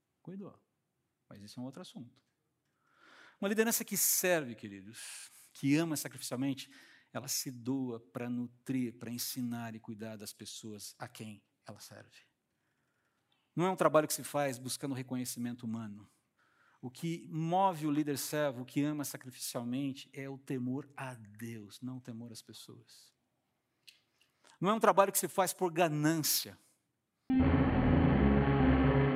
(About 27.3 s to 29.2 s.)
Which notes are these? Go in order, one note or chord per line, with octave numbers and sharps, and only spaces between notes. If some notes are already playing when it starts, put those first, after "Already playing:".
Already playing: C4
E2 C#3
E1
E2 C#3
C#2
C#3
C#2 C4
C#3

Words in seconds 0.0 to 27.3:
cuidou. Mas isso é um outro assunto. Uma liderança que serve, queridos, que ama sacrificialmente, ela se doa para nutrir, para ensinar e cuidar das pessoas a quem ela serve. Não é um trabalho que se faz buscando reconhecimento humano. O que move o líder servo, o que ama sacrificialmente, é o temor a Deus, não o temor às pessoas. Não é um trabalho que se faz por ganância.